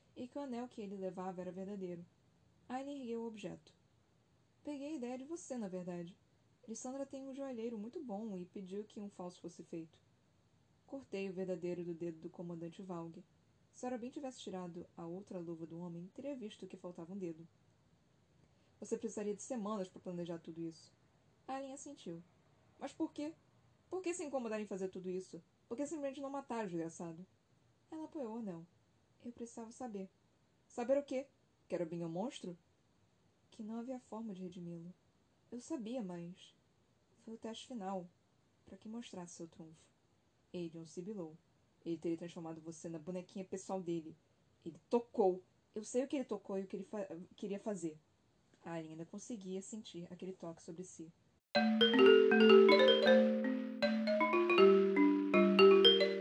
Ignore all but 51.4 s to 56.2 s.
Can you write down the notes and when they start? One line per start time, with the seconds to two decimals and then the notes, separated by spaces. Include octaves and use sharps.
51.55 A3 D5
51.81 A#4
51.94 C4
51.99 G4
52.06 A4
52.31 A3
52.40 A4
52.50 G4
52.69 D#4 D5
52.79 C5
52.88 A#4
53.03 D5
53.06 A3 C5
53.44 C4
53.82 A3 D5
54.07 D#5
54.20 D#4
54.33 F4
54.50 F4
54.58 G3 G4
54.96 D4
55.34 G3 F4
55.59 G4
55.71 F4
55.85 A#4
56.00 D5